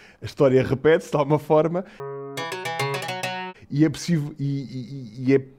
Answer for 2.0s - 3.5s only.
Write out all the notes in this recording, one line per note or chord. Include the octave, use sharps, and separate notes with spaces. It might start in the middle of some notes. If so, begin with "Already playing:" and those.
Already playing: C#3
E3
F#3
E3
C#3
F#3
E3
F#3
F#3